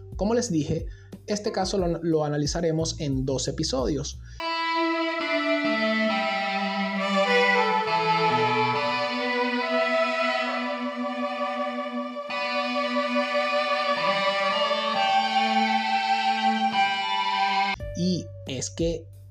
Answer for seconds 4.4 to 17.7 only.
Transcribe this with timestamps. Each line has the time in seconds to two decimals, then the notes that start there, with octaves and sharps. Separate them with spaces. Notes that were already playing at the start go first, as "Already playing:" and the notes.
Already playing: E4 E5
5.21 D4
5.65 A3
6.10 G3
6.98 D5
7.28 B4
7.57 A4
7.87 E3 A4
8.30 B2
8.75 B3 D5
9.20 B4
9.64 E5
10.53 D5
12.30 B3 D5
13.97 E3
14.07 G3
14.52 A3
14.96 A3 G5
15.85 G5
16.73 G3 G5
17.03 A5
17.33 G5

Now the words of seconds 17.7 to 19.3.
Y es que